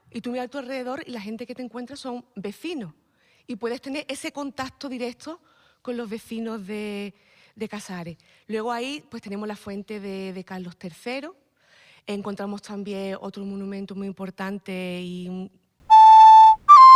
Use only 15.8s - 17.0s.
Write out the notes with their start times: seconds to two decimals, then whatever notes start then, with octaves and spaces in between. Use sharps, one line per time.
15.90 A5
16.69 D6
16.77 C6